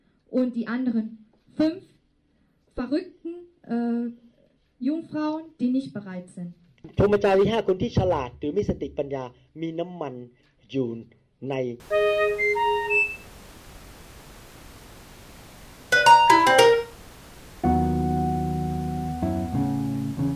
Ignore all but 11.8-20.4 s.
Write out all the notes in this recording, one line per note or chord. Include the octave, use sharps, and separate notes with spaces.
G#4 D#5
C7
A#5
E7
B4
A#5
E4
C4
A#4
D#2 D#3 F#3 B3 F4 F#5
F#2 E4
A2 C#3
E2 C#3